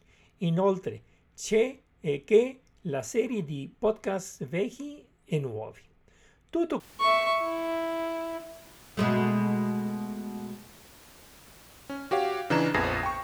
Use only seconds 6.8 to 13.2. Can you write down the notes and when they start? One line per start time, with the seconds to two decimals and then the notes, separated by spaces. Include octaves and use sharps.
7.00 E5 C#6
7.42 E4
8.97 B2 G#3 A3
11.89 C#4
12.11 F#4 G4 C#5 F5
12.50 C#3 E3 D4 D#4 A#5 E7
12.74 A#1 F2 B3 G#4 A#6 C7
13.03 G5 C#6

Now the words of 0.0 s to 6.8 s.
Inoltre c'è che la serie di podcast vecchi e nuovi. Tutto